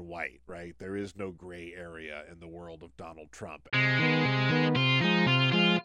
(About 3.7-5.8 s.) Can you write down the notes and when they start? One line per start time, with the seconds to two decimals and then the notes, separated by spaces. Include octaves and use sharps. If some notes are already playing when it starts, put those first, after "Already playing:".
3.74 C3 G#3
3.99 D#3 B3
4.25 C3
4.49 D#3 B3
4.75 C3 F4
5.01 F3 G#3 D#4
5.26 C3 F4
5.52 F3 G#3 F4